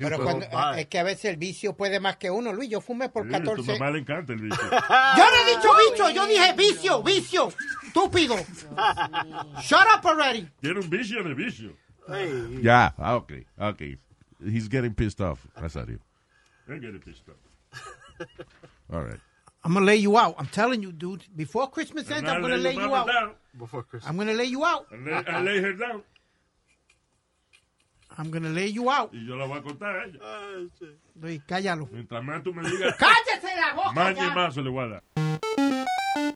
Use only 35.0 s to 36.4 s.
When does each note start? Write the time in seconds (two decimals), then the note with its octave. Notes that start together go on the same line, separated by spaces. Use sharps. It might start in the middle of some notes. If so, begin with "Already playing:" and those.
35.17 D#3
35.43 A4
35.58 C#4
35.71 C4
35.87 F#5
35.98 G5
36.16 D4